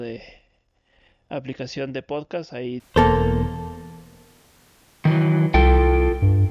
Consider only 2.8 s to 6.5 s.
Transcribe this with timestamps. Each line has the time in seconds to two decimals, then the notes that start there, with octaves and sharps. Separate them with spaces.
2.96 E1 E2 A#3 A4 C5
5.05 D#3 E3 F#3
5.54 C2 F4 A4 G5
6.22 G2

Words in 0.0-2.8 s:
de aplicación de podcast, ahí